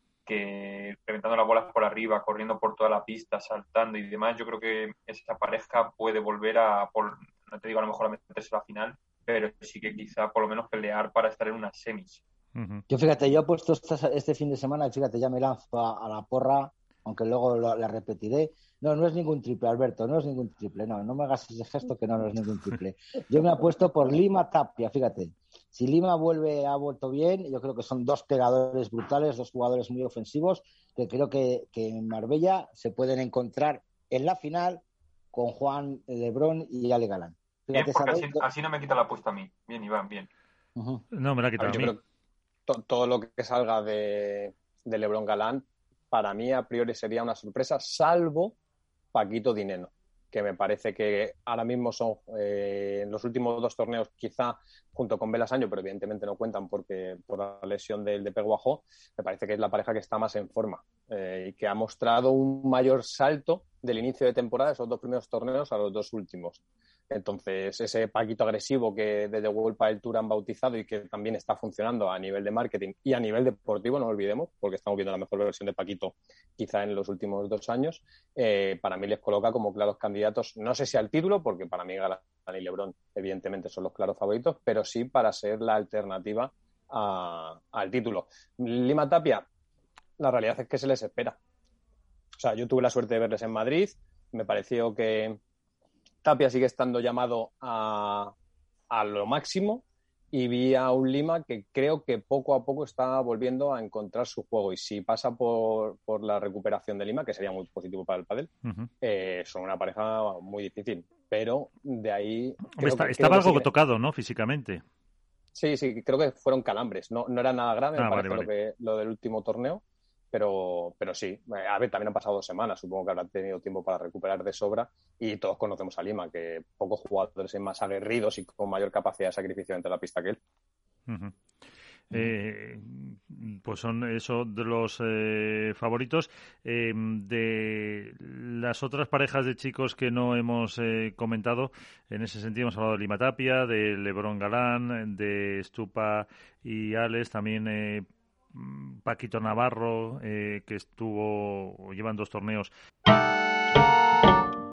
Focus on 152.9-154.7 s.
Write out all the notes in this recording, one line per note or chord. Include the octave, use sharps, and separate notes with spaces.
G3 A3 D#4 A4 E5 F#5 A#5 C6
C#3 A#3 A#5
C2 F#3 D4